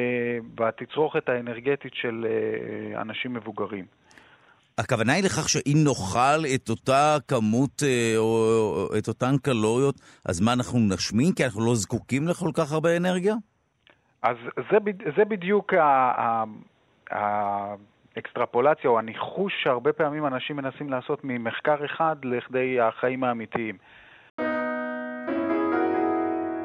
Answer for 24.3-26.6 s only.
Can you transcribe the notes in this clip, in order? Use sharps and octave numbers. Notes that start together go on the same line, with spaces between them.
B3 D#4
C#4 E4
E4 G#4
F#4 A#4
E4 G#4